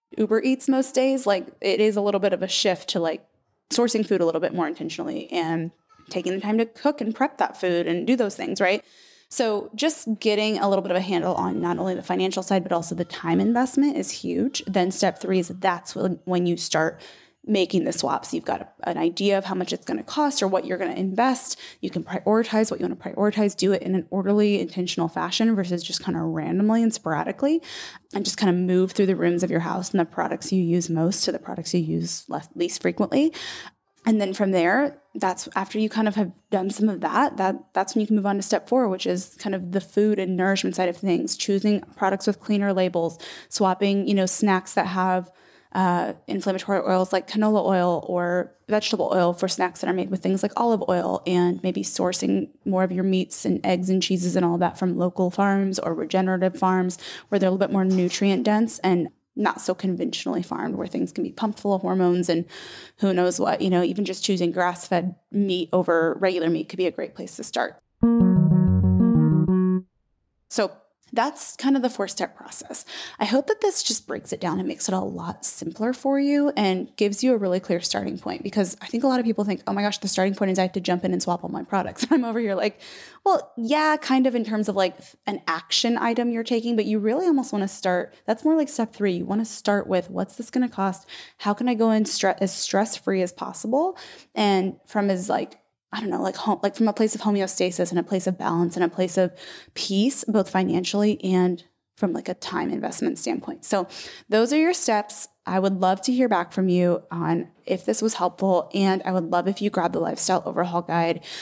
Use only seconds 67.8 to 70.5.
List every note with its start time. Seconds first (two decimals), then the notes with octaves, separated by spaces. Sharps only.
68.03 A#3
68.20 F#3
68.36 D#3
68.51 F#3
68.67 F#2
68.83 F#3
69.00 A#3
69.15 D#3
69.31 F#3
69.48 F#3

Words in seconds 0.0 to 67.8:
Uber Eats most days, like it is a little bit of a shift to like sourcing food a little bit more intentionally and taking the time to cook and prep that food and do those things, right? So, just getting a little bit of a handle on not only the financial side, but also the time investment is huge. Then, step three is that's when you start making the swaps. You've got an idea of how much it's going to cost or what you're going to invest. You can prioritize what you want to prioritize, do it in an orderly, intentional fashion versus just kind of randomly and sporadically, and just kind of move through the rooms of your house and the products you use most to the products you use less, least frequently. And then from there, that's after you kind of have done some of that, that that's when you can move on to step four, which is kind of the food and nourishment side of things, choosing products with cleaner labels, swapping, you know, snacks that have uh, inflammatory oils like canola oil or vegetable oil for snacks that are made with things like olive oil, and maybe sourcing more of your meats and eggs and cheeses and all that from local farms or regenerative farms where they're a little bit more nutrient dense and not so conventionally farmed where things can be pumped full of hormones and who knows what you know even just choosing grass-fed meat over regular meat could be a great place to start.